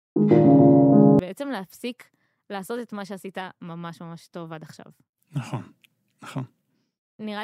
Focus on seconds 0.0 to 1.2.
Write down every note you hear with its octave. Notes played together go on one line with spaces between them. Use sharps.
D#3 G#3
A#2 D#3
C#3
A#2
D#3 G#3